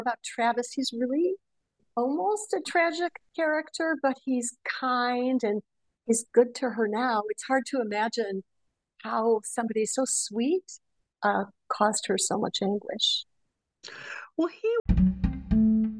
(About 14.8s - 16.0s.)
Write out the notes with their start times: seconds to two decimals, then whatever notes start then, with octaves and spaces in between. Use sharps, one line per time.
14.89 E3
14.97 F#3
15.24 C4
15.51 A3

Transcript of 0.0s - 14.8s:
about Travis. He's really almost a tragic character, but he's kind and he's good to her now. It's hard to imagine how somebody so sweet uh, caused her so much anguish. Well, he